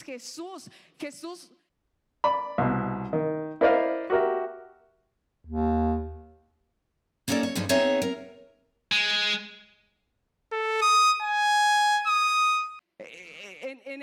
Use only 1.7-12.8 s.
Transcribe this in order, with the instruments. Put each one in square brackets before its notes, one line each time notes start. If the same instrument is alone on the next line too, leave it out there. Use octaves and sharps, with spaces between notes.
[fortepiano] D5 B5
C2 B2
D#3
E4 A#4 C5 D5 D#5 F5
F#4 G4 A#4 E5
[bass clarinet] D#2
[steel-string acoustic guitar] A#3 B3 C#4 D#4 A4 D5
C#5
G2 A#2 F3 G#3 D#4
B3 C4 D#4 G#4 C#5 E5
A#4
[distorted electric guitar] G#3
[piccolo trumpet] A4
D#6
G#5
D#6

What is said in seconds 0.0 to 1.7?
Jesús. Jesús